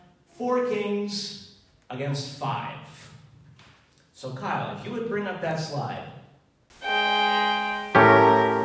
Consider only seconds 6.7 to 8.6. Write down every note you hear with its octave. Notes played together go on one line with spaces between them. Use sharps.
G#3 G5
A2 C#4 G4 A#4